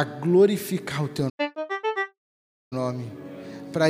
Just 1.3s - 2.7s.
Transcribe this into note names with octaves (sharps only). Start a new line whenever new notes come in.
D4
D#4
G4
A4
G4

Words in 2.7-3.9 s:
nome, para